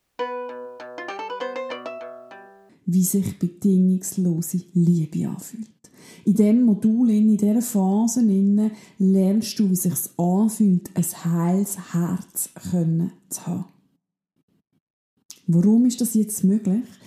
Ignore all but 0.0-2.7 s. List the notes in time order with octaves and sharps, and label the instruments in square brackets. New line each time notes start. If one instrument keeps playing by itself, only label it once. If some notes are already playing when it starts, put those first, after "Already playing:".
[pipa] B3 B4
B2
B2
F4
G3 G4
A4
B4
B3 C5
C5
B2 D5
E5
B2
G3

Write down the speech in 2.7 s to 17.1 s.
wie sich bedingungslose Liebe anfühlt in diesem Modul, in dieser Phase lernst du, wie es sich anfühlt, ein heiles Herz zu haben. Warum ist das jetzt möglich?